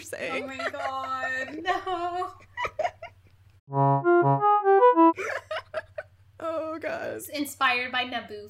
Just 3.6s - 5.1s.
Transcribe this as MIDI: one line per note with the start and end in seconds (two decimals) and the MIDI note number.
3.70 3.96 49
4.04 4.20 65
4.23 4.34 49
4.40 4.57 68
4.62 4.81 67
4.81 4.90 71
4.95 5.09 64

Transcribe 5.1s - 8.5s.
oh god. It's inspired by Naboo